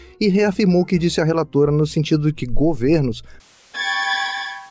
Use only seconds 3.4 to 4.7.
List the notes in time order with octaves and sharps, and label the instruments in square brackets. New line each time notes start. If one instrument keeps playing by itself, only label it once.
[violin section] G5 B5 C#6 G#6 A6